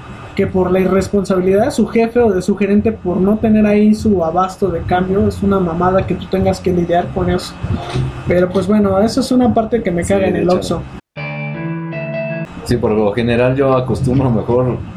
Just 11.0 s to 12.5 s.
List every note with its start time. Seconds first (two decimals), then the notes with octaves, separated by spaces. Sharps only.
11.17 D2 D5
11.55 E3
11.92 D2 E5
12.14 E5
12.30 E3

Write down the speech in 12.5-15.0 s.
Sí, por lo general yo acostumbro mejor,